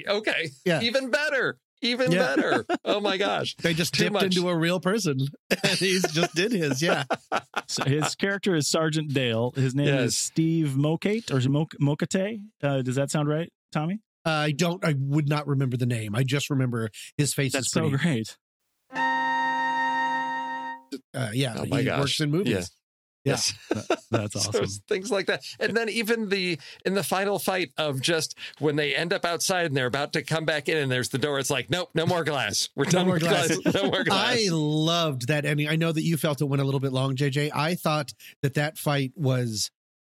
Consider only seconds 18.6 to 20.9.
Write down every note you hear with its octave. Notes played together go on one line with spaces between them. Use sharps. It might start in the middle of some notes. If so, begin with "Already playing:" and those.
C4 A#5